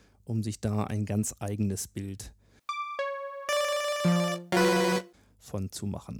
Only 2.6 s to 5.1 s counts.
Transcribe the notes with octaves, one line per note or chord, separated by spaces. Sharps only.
D6
C#5
D5
F3
F#3 F4 B4